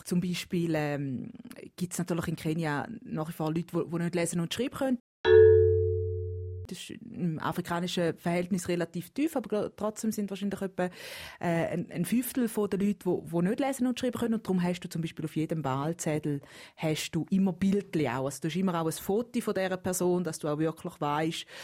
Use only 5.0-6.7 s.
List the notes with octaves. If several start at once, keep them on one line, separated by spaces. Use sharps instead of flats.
F#2 F#4 A4 G#6